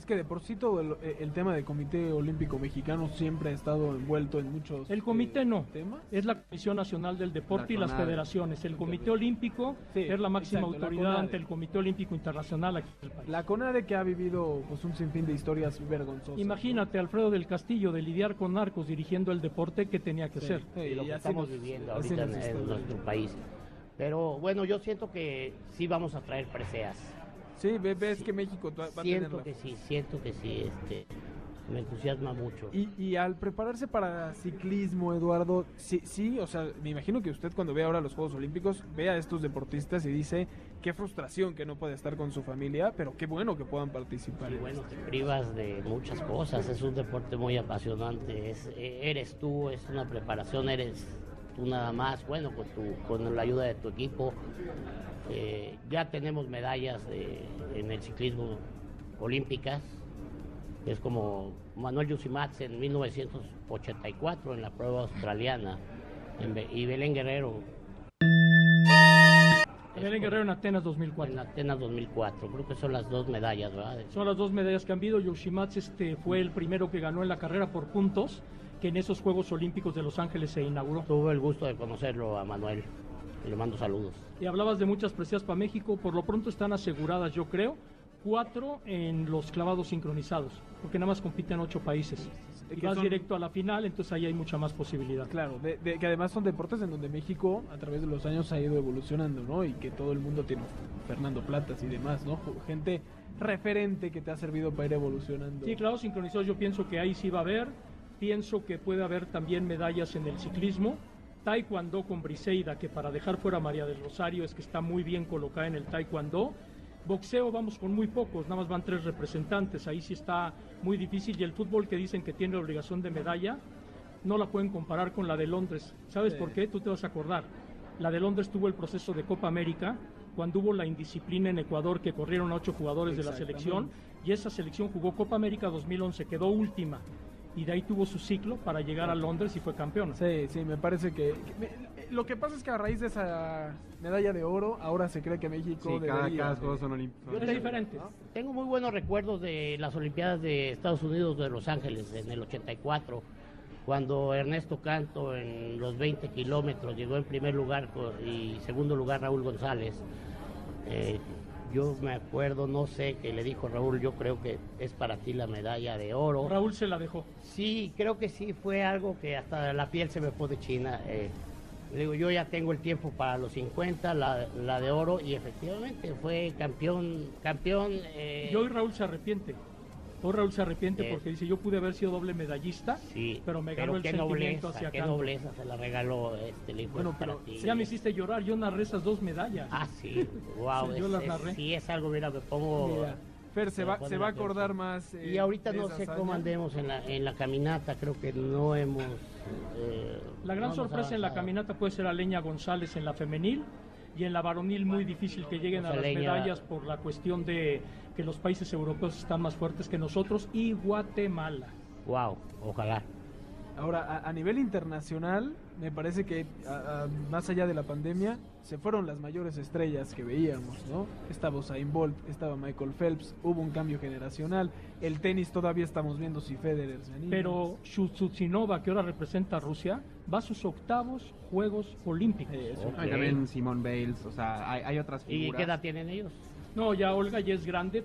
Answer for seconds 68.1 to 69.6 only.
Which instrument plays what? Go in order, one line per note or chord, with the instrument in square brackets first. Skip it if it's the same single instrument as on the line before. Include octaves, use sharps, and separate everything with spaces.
[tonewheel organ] E3 A6
[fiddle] D#5 A#5